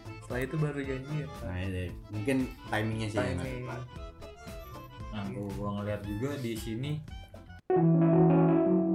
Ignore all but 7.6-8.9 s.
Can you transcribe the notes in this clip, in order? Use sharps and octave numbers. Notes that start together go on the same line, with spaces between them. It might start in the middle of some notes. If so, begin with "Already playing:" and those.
F#4
E3 E4
C#4
E4
E3 F#4
C#4
E4
F#3